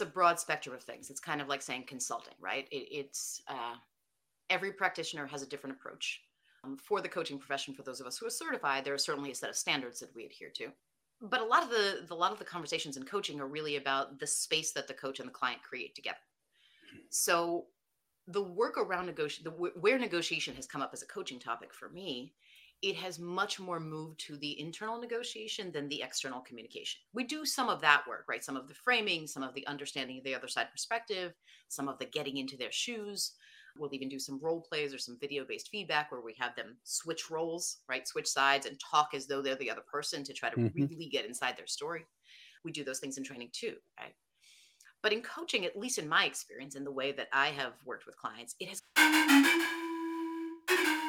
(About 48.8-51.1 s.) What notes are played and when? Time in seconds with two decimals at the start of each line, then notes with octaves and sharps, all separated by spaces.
48.97 D#4
49.12 D#4
49.28 C#4
49.43 E4
49.59 E4
50.69 F#4
50.76 E4
50.84 D#4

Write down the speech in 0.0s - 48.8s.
a broad spectrum of things. It's kind of like saying consulting, right? It, it's uh, every practitioner has a different approach. Um, for the coaching profession, for those of us who are certified, there are certainly a set of standards that we adhere to. But a lot of the, the a lot of the conversations in coaching are really about the space that the coach and the client create together. So the work around negotiation, where negotiation has come up as a coaching topic for me it has much more moved to the internal negotiation than the external communication. We do some of that work, right? Some of the framing, some of the understanding of the other side perspective, some of the getting into their shoes. We'll even do some role plays or some video based feedback where we have them switch roles, right? Switch sides and talk as though they're the other person to try to mm-hmm. really get inside their story. We do those things in training too, right? But in coaching, at least in my experience, in the way that I have worked with clients, it has